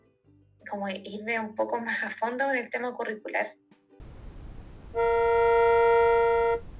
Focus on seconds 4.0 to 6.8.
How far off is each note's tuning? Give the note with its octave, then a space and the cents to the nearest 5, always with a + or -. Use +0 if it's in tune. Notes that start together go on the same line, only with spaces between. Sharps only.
A#4 +0 F5 -35